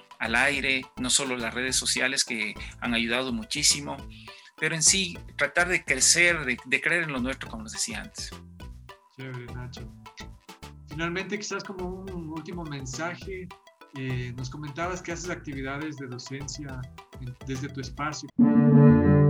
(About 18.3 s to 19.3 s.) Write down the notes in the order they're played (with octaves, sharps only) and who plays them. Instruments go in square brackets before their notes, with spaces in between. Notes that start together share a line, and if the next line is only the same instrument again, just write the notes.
[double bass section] D3 [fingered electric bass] A#3
[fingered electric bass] A#3
[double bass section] D3 [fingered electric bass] A#3
[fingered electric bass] F2
G3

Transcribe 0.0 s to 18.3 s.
al aire, no solo las redes sociales que han ayudado muchísimo, pero en sí tratar de crecer, de, de creer en lo nuestro, como les decía antes. Chévere, Nacho. Finalmente, quizás como un último mensaje eh, nos comentabas que haces actividades de docencia desde tu espacio.